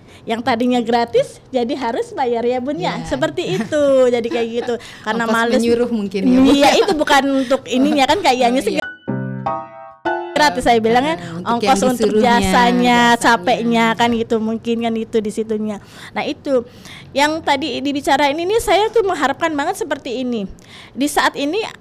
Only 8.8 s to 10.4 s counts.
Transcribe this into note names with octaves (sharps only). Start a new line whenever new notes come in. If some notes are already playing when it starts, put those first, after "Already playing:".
F#6
C3 G3
E5 G5 A#5 C#6 D#6
F4 E5 F#5 G#5 A5 F#6